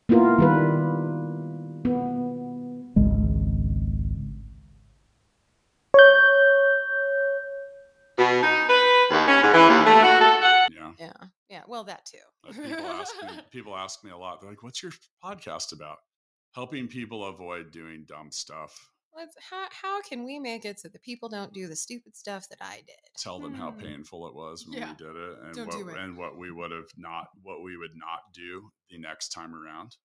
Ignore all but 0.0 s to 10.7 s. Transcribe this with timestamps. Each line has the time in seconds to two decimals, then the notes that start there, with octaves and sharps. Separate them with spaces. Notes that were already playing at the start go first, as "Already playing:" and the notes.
0.09 A#3 B3 E4 F4 A#4
0.38 D#3 G3 B4
1.85 B3
2.96 G#1 C#2 G#3
5.94 C#5 G6
8.19 B2
8.42 D#4
8.68 B4
9.10 D#2
9.27 C#4
9.42 G#2
9.54 E3
9.69 D#2
9.85 A3
10.03 F#4
10.19 A4
10.42 F#5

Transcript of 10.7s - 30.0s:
Yeah. Yeah. Yeah. Well, that too. Like people, ask me, people ask me a lot. They're like, what's your podcast about? Helping people avoid doing dumb stuff let's how how can we make it so that people don't do the stupid stuff that I did? Tell them how hmm. painful it was when yeah. we did it and don't what it. and what we would have not what we would not do the next time around.